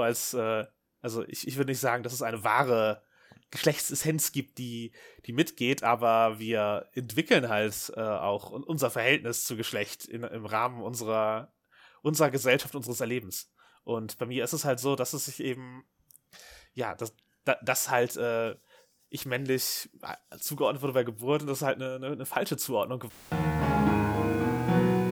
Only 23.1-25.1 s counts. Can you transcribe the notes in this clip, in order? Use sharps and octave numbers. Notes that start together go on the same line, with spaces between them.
D#2
C#3 G#3 C#4
G#2
E3 A#3
B2
F#3 B3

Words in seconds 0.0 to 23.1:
als, äh, also ich, ich würde nicht sagen, dass es eine wahre Geschlechtsessenz gibt, die, die mitgeht, aber wir entwickeln halt äh, auch unser Verhältnis zu Geschlecht in, im Rahmen unserer, unserer Gesellschaft, unseres Erlebens. Und bei mir ist es halt so, dass es sich eben, ja, dass, dass halt äh, ich männlich äh, zugeordnet wurde bei Geburt und das halt eine, eine, eine falsche Zuordnung